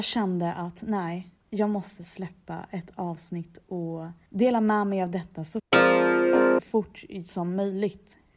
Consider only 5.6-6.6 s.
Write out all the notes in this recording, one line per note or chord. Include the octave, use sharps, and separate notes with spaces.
F3 G#3 C4 F4 A#4 D5
G#3 C4 F4 A#4 D5